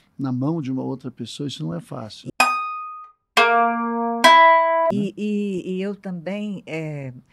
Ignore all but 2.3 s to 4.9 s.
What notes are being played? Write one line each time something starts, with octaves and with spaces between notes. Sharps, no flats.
D#6
A#3
E4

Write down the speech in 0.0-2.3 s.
na mão de uma outra pessoa, isso não é fácil.